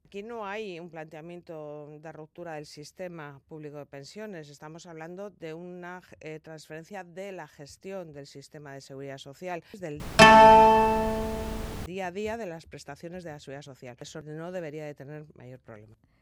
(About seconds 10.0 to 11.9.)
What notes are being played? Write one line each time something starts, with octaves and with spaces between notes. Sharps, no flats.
A3 A4